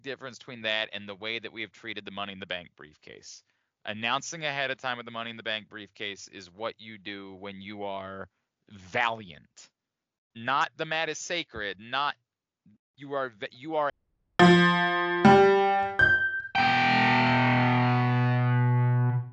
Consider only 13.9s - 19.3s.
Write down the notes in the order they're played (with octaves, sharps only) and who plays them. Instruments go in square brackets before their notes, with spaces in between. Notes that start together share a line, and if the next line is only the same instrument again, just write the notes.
[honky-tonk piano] F3
G3
G6
[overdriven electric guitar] B2 G5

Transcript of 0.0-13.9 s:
difference between that and the way that we have treated the Money in the Bank briefcase. Announcing ahead of time with the Money in the Bank briefcase is what you do when you are valiant. Not the mat is sacred. Not you are you are